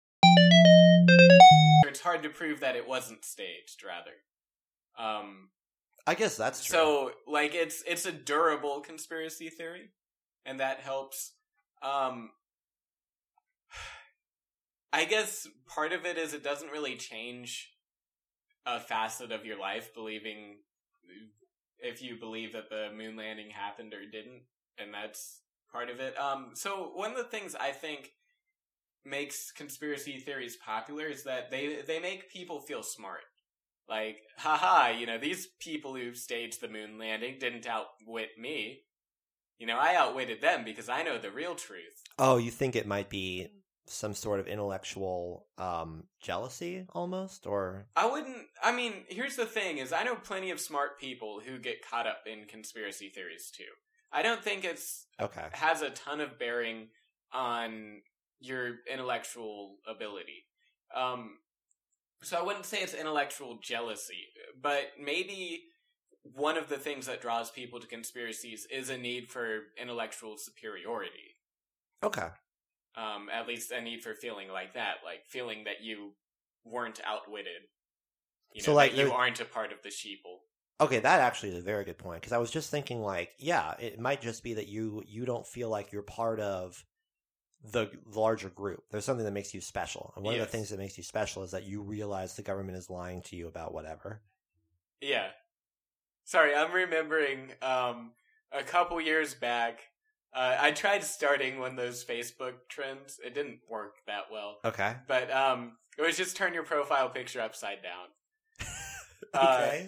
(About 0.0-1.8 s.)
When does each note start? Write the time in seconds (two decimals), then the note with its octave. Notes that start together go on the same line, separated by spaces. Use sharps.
0.23 F3 G5
0.37 D5
0.51 E5
0.65 D#5
1.08 C5
1.19 C5
1.30 C#5
1.40 F#5
1.51 D#3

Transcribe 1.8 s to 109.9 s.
or it's hard to prove that it wasn't staged. Rather, um, I guess that's true. so like it's it's a durable conspiracy theory, and that helps. Um, I guess part of it is it doesn't really change a facet of your life believing if you believe that the moon landing happened or didn't, and that's part of it. Um, so one of the things I think makes conspiracy theories popular is that they they make people feel smart. Like, haha, you know, these people who staged the moon landing didn't outwit me. You know, I outwitted them because I know the real truth. oh, you think it might be some sort of intellectual um, jealousy, almost, or I wouldn't. I mean, here's the thing: is I know plenty of smart people who get caught up in conspiracy theories too. I don't think it's okay? has a ton of bearing on your intellectual ability. Um, so I wouldn't say it's intellectual jealousy, but maybe one of the things that draws people to conspiracies is a need for intellectual superiority. Okay. Um, at least a need for feeling like that, like feeling that you weren't outwitted. You know, So, like, that you aren't a part of the sheeple. Okay, that actually is a very good point because I was just thinking, like, yeah, it might just be that you you don't feel like you're part of the larger group. There's something that makes you special, and one of the things that makes you special is that you realize the government is lying to you about whatever. Yeah. Sorry, I'm remembering um, a couple years back. Uh, I tried starting one of those Facebook trends. It didn't work that well, Okay. but um, it was just turn your profile picture upside down. Okay.